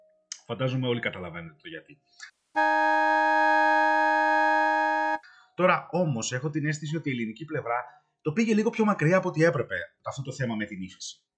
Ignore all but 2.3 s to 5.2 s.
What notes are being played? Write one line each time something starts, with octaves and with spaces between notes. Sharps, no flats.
D#4 G#5